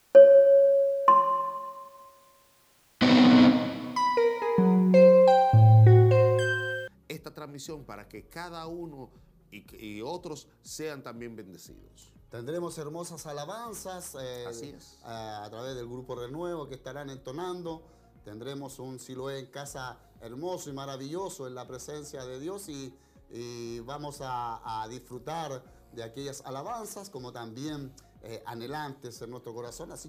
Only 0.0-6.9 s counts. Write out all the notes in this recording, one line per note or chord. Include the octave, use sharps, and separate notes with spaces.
C#5
C6
B3 C4 D#4 D#5
B5
A#4
G#4
F#3
C5
G5
A2
F#4
C5
G6